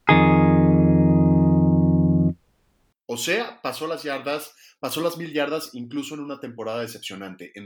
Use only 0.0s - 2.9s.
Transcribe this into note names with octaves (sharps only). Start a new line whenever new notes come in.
F2 D#3 G#4